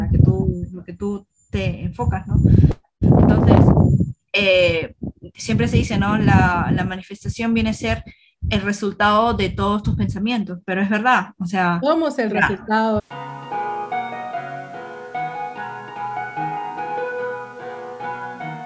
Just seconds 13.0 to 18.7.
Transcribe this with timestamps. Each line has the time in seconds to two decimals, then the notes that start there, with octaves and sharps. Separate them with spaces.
13.10 C#3 G#3 B3 A#5
13.42 A#5
13.51 A#2 G#3 B3 G#5
13.92 B2 F#3 A#3 F#5
14.12 D#5
14.33 C#3 F#3 B3 F5
14.73 A#2 G#3 B3
15.14 D#3 G#3 B3 F#5
15.35 G#5
15.55 B2 G#3 B3 A#5
15.88 A#5
15.96 B2 G#3 B3 G#5
16.16 F#5
16.36 D#3 G#3 B3 G#5
16.48 G#5
16.57 A#5
16.77 A#2 G#3 B3 G#5
16.97 B4
17.18 B2 G#3 B3
17.59 A#2 G#3 B3
18.00 B2 F#3 B3 G#5
18.40 D#3 A#3 F#5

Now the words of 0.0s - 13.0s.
lo que tú, lo que tú te enfocas, ¿no? Entonces, eh, siempre se dice, ¿no? La, la manifestación viene a ser el resultado de todos tus pensamientos, pero es verdad, o sea... Somos el resultado